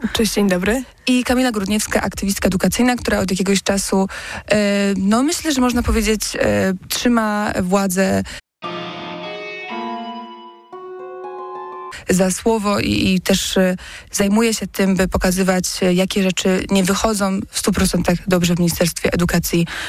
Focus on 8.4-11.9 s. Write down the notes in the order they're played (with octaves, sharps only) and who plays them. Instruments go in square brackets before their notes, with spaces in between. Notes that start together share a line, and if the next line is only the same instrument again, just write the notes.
[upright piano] E1 F3 D6 [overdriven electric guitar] D#4 F4
[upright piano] F2
[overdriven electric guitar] F#4 [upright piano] G#4
[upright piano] A3 A#3 F4 [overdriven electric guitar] B5
[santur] F#4
C5
G#5
C6
A5
D6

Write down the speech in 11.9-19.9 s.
za słowo i, i też e, zajmuje się tym, by pokazywać, jakie rzeczy nie wychodzą w 100% dobrze w Ministerstwie Edukacji